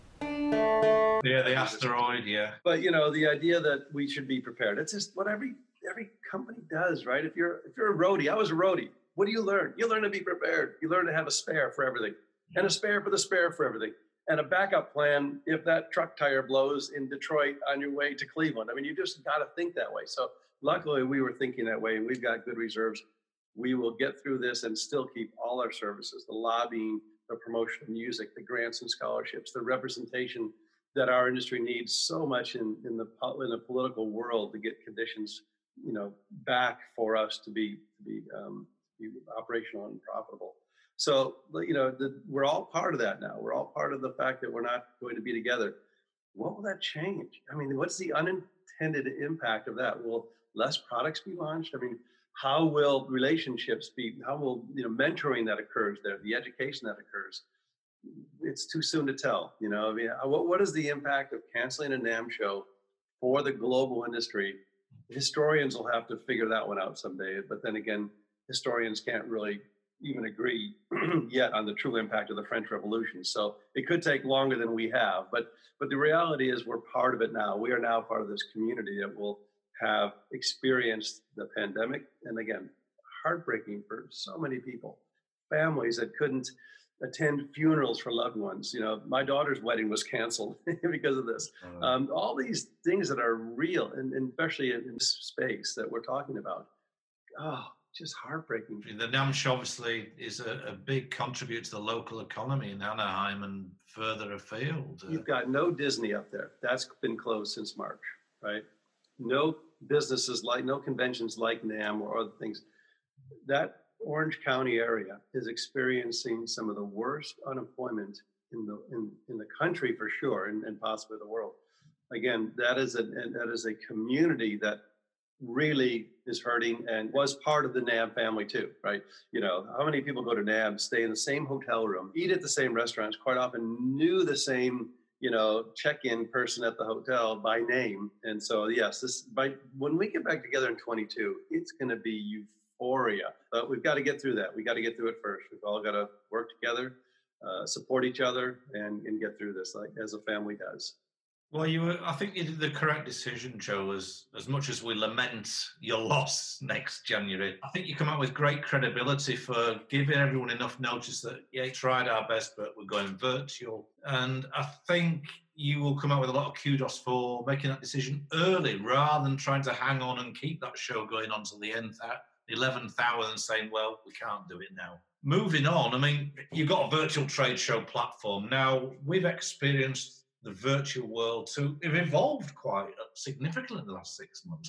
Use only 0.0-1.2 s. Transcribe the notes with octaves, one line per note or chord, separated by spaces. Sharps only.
D4
A3
A3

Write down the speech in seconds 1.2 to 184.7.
Yeah, the asteroid. Yeah. But you know, the idea that we should be prepared. It's just what every every company does, right? If you're if you're a roadie, I was a roadie. What do you learn? You learn to be prepared. You learn to have a spare for everything and a spare for the spare for everything and a backup plan if that truck tire blows in Detroit on your way to Cleveland. I mean, you just got to think that way. So, luckily, we were thinking that way, we've got good reserves. We will get through this and still keep all our services the lobbying, the promotion of music, the grants and scholarships, the representation that our industry needs so much in, in, the, in the political world to get conditions you know back for us to be to be, um, be operational and profitable so, you know, the, we're all part of that now. We're all part of the fact that we're not going to be together. What will that change? I mean, what's the unintended impact of that? Will less products be launched? I mean, how will relationships be? How will, you know, mentoring that occurs there, the education that occurs? It's too soon to tell. You know, I mean, uh, what, what is the impact of canceling a NAMM show for the global industry? Historians will have to figure that one out someday. But then again, historians can't really even agree yet on the true impact of the French Revolution. So it could take longer than we have, but but the reality is we're part of it now. We are now part of this community that will have experienced the pandemic, and again, heartbreaking for so many people, families that couldn't attend funerals for loved ones. You know, my daughter's wedding was canceled because of this. Uh-huh. Um, all these things that are real, and, and especially in, in space that we're talking about. Oh, just heartbreaking. The NAMM obviously is a, a, big contributor to the local economy in Anaheim and further afield. You've got no Disney up there. That's been closed since March, right? No businesses like, no conventions like NAMM or other things. That Orange County area is experiencing some of the worst unemployment in the in, in the country for sure, and, and possibly the world. Again, that is a that is a community that really is hurting and was part of the NAB family too, right? You know, how many people go to NAB, stay in the same hotel room, eat at the same restaurants, quite often knew the same, you know, check-in person at the hotel by name. And so, yes, this by when we get back together in 22, it's going to be euphoria. But we've got to get through that. We got to get through it first. We've all got to work together, uh, support each other, and, and get through this like as a family does. Well, you were, I think you did the correct decision, Joe. As as much as we lament your loss next January, I think you come out with great credibility for giving everyone enough notice that yeah, tried our best, but we're going virtual. And I think you will come out with a lot of kudos for making that decision early, rather than trying to hang on and keep that show going on to the end, the eleventh hour, and saying, "Well, we can't do it now." Moving on, I mean, you've got a virtual trade show platform now. We've experienced the virtual world to have evolved quite significantly in the last six months.